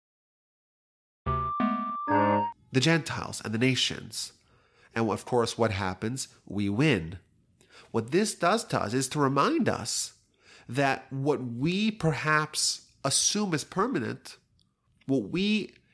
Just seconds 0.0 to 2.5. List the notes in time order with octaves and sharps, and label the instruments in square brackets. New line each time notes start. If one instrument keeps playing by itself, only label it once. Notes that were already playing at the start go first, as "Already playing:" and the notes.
[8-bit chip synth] D2 C3 [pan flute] D6
[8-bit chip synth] G#3 A3 B3
[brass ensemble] G#2 D4 [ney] A#5 [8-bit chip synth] G6 G#6